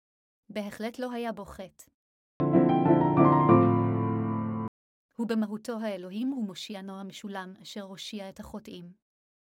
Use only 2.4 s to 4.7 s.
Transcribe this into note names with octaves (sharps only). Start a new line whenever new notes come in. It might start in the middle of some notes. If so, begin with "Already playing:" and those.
Already playing: D3 F3 C4 E4 C6
D3 F3 C4 E4
G5
D3 F3 C4 E4 A5
A#5
D3 F3 C4 E4 D6
C6
A#5
C6
A2 F3 C4 F4 D6